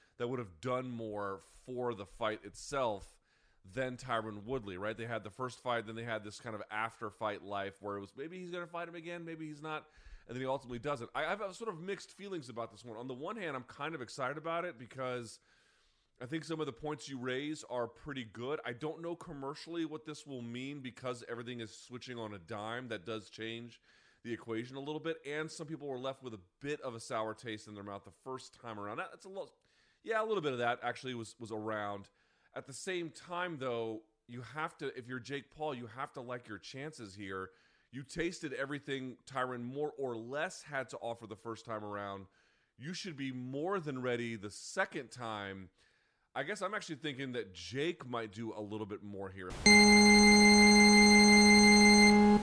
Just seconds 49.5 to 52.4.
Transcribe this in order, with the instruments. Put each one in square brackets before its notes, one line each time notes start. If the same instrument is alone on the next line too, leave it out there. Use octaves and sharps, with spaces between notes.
[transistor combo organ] G#3 [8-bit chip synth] C7